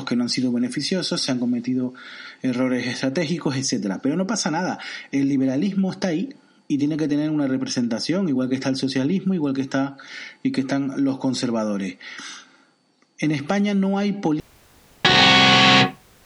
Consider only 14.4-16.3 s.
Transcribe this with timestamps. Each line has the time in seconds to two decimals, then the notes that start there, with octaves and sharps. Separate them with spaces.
15.06 C2 F#4